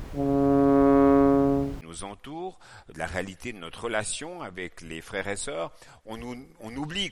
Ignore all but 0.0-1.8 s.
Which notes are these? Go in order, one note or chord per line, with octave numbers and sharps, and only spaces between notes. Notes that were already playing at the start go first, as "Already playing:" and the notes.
C#3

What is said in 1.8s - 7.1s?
nous entoure, de la réalité de notre relation avec les frères et sœurs. On, oublie